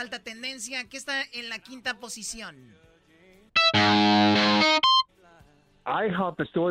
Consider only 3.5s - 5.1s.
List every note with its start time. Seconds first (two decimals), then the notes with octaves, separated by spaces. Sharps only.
3.57 E5
3.74 G#2
4.35 G#2
4.61 D#4
4.84 C6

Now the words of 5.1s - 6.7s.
IHOP estuvo